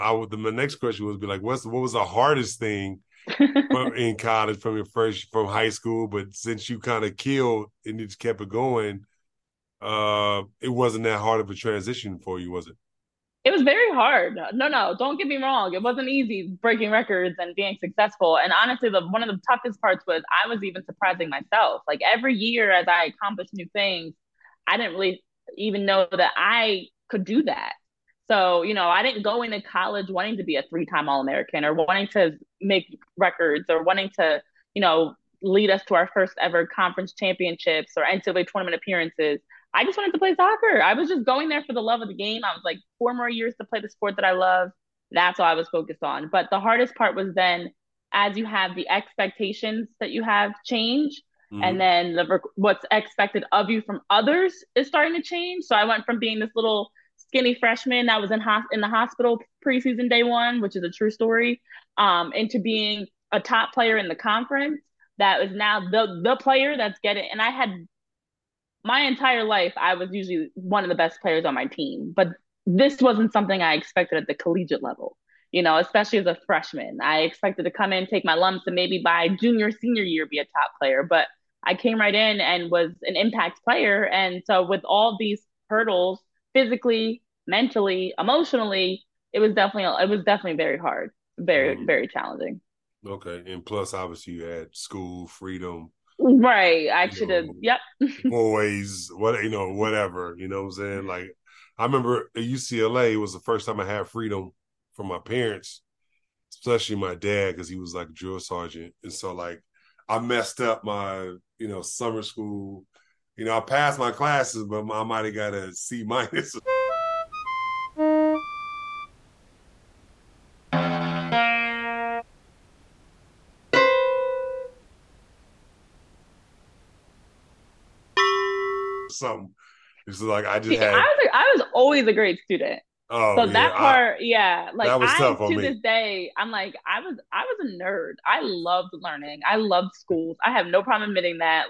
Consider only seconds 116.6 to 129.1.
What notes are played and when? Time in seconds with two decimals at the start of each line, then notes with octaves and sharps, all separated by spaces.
116.67 C5
116.89 E5
117.33 D#6
117.46 C6
117.98 D#4
118.34 D6
120.73 E2
121.32 A#3
123.73 B4 C5
128.17 G4 C#6 E6 B6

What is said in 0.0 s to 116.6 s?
I would. The my next question was be like, what's what was the hardest thing in college from your first from high school? But since you kind of killed and you just kept it going, uh, it wasn't that hard of a transition for you, was it? It was very hard. No, no, don't get me wrong. It wasn't easy breaking records and being successful. And honestly, the one of the toughest parts was I was even surprising myself. Like every year as I accomplished new things, I didn't really even know that I could do that. So, you know, I didn't go into college wanting to be a three-time All-American or wanting to make records or wanting to, you know, lead us to our first ever conference championships or NCAA tournament appearances. I just wanted to play soccer. I was just going there for the love of the game. I was like, four more years to play the sport that I love. That's all I was focused on. But the hardest part was then as you have the expectations that you have change, mm-hmm. and then the what's expected of you from others is starting to change. So I went from being this little skinny freshman that was in ho- in the hospital preseason day one, which is a true story, um, into being a top player in the conference that is now the the player that's getting. And I had my entire life, I was usually one of the best players on my team, but this wasn't something I expected at the collegiate level. You know, especially as a freshman, I expected to come in, take my lumps, and maybe by junior, senior year be a top player. But I came right in and was an impact player. And so, with all these hurdles, physically, mentally, emotionally, it was definitely it was definitely very hard, very mm. very challenging. Okay, and plus, obviously, you had school freedom, Right. I should have. Yep. boys, what you know, whatever. You know what I'm saying? Like, I remember at UCLA was the first time I had freedom from my parents, especially my dad, because he was like a drill sergeant, and so like I messed up my you know summer school. You know, I passed my classes, but I might have got a C minus or